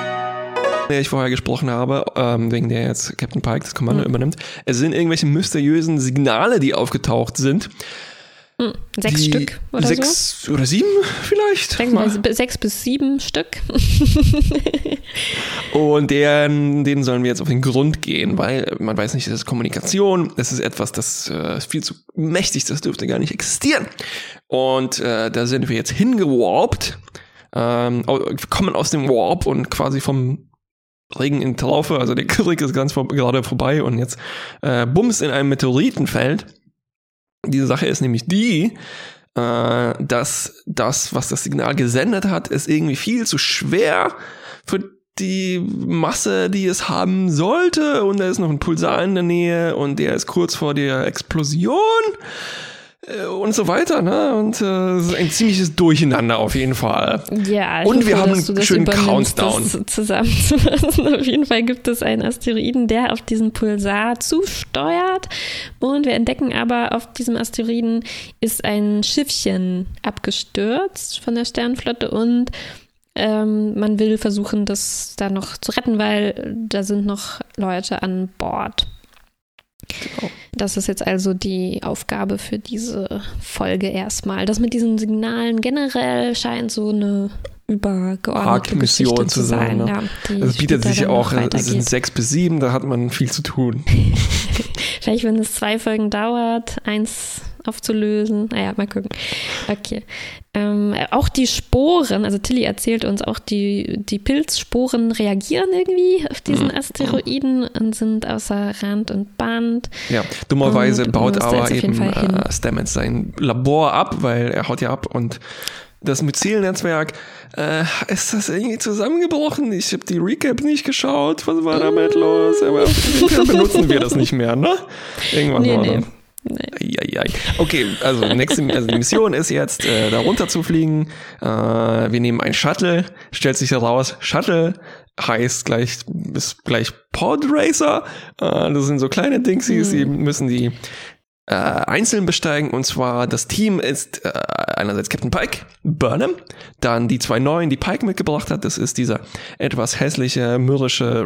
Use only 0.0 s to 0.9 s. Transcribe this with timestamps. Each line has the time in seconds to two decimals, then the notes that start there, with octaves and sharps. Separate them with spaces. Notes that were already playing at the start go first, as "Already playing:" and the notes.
Already playing: B2 F#3 D#5 F#5
0.56 B4
0.64 C#5
0.72 D#5